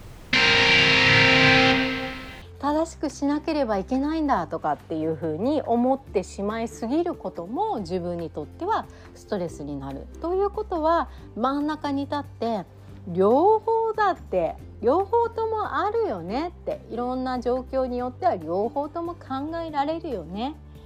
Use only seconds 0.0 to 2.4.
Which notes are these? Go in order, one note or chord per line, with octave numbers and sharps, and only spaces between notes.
C4 A#4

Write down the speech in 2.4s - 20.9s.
正しくしなければいけないんだとかっていうふうに思ってしまいすぎることも自分にとってはストレスになる。ということは真ん中に立って両方だって両方ともあるよねっていろんな状況によっては両方とも考えられるよね。